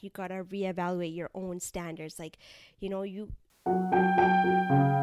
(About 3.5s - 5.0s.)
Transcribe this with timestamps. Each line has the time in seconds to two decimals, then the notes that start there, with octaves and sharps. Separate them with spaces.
3.66 F#3 F#5
3.92 F#3 G5
4.17 F#3 G5
4.44 F#3
4.69 C#3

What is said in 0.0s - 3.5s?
You got to reevaluate your own standards. Like, you know, you